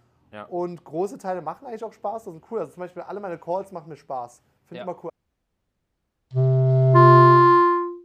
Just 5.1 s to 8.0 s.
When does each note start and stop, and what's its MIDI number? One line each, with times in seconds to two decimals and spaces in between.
6.33 7.57 48
6.95 8.02 65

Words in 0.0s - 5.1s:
Ja. Und große Teile machen eigentlich auch Spaß. Das sind cool. Also zum Beispiel alle meine Calls machen mir Spaß. Finde Ja. ich immer cool.